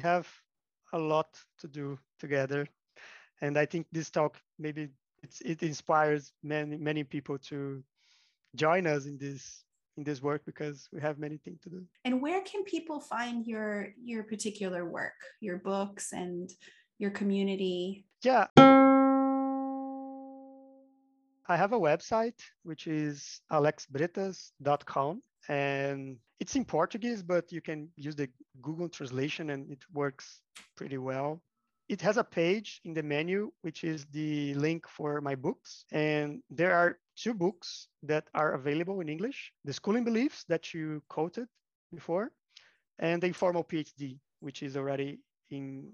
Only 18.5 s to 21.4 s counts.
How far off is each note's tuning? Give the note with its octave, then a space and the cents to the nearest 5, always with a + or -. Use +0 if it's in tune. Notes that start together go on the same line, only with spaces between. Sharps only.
C4 +45